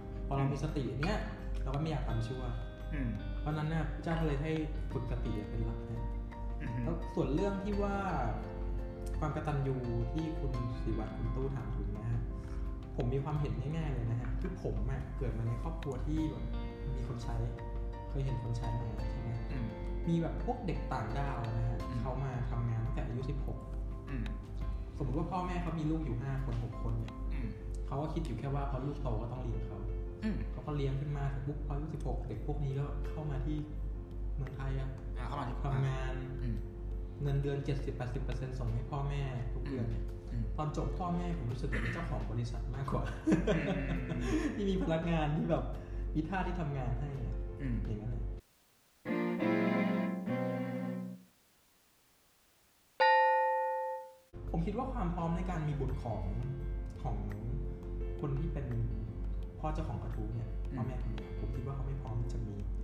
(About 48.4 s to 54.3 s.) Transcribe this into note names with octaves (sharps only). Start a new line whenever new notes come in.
F3 A#3 D4
A#2 F#3 G#3 C4 E4 F4
B2 F#3 C4
C5 A5 A#6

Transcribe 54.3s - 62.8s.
ผมคิดว่าความพร้อมในการมีบุตรของของคนที่เป็นพ่อเจ้าของกระทู้เนี่ยอืม พ่อแม่คนเนี้ยผมคิดว่าเขาไม่พร้อมที่จะมี